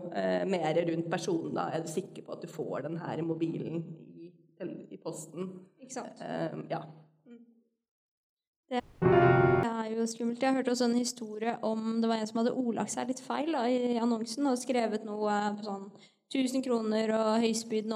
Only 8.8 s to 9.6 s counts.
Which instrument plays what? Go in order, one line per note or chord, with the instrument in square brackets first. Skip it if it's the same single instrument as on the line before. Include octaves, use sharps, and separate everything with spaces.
[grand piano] G1 F2 C3 [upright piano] F#4
[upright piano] F4
F#4